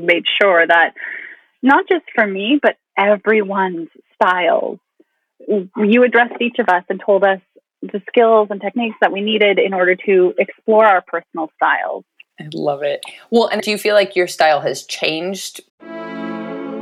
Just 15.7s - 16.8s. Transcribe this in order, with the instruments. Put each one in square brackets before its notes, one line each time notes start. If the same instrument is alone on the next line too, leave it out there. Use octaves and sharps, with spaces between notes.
[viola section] F3 A3 C#4 E4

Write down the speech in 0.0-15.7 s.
made sure that not just for me, but everyone's styles, you addressed each of us and told us the skills and techniques that we needed in order to explore our personal styles. I love it. Well, and do you feel like your style has changed